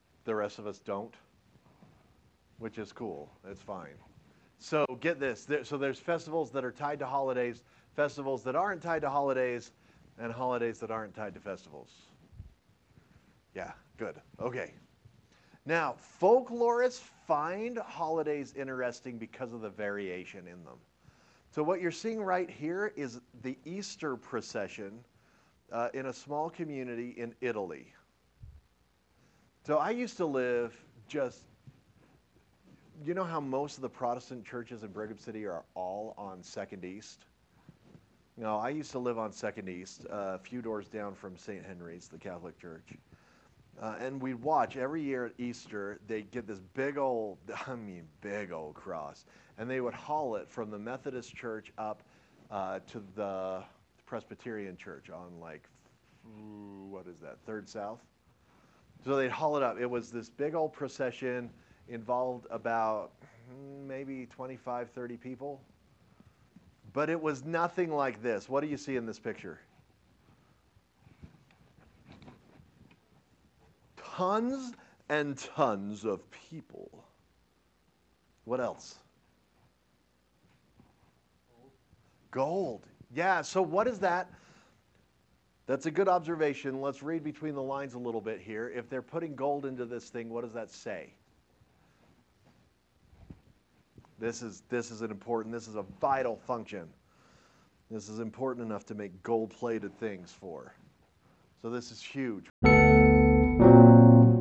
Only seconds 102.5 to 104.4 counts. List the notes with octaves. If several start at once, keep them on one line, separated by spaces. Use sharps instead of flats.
G1 D2 B3 A4 C#7
A#2 F#3 C4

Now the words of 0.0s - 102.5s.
The rest of us don't, which is cool. It's fine. So get this. There, so there's festivals that are tied to holidays, festivals that aren't tied to holidays, and holidays that aren't tied to festivals. Yeah, good. Okay. Now, folklorists find holidays interesting because of the variation in them. So, what you're seeing right here is the Easter procession uh, in a small community in Italy. So, I used to live just, you know how most of the Protestant churches in Brigham City are all on Second East? No, I used to live on Second East, uh, a few doors down from St. Henry's, the Catholic Church. Uh, and we'd watch every year at Easter, they'd get this big old, I mean, big old cross. And they would haul it from the Methodist church up uh, to the Presbyterian church on, like, what is that, Third South? So they'd haul it up. It was this big old procession, involved about hmm, maybe 25, 30 people. But it was nothing like this. What do you see in this picture? Tons and tons of people. What else? Gold. Yeah, so what is that? That's a good observation. Let's read between the lines a little bit here. If they're putting gold into this thing, what does that say? This is, this is an important, this is a vital function. This is important enough to make gold plated things for. So this is huge.